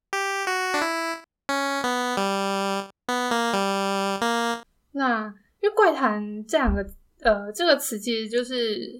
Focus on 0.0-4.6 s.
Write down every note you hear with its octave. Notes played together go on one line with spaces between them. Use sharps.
G4
F#4
D4
E4
C#4
B3
G3
B3
A#3
G3
A#3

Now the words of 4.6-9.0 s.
那因为怪谈这两个呃这个词，其实就是